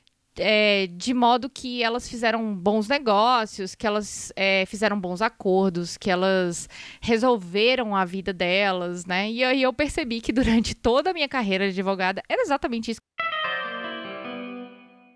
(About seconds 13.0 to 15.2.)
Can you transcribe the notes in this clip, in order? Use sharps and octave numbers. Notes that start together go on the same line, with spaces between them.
E5
D#5
F#3 C5 D5
A#3
E4
G3
B3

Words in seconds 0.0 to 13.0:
é, de modo que elas fizeram bons negócios, que elas é, fizeram bons acordos, que elas resolveram a vida delas, né? E aí eu percebi que durante toda a minha carreira de advogada era exatamente isso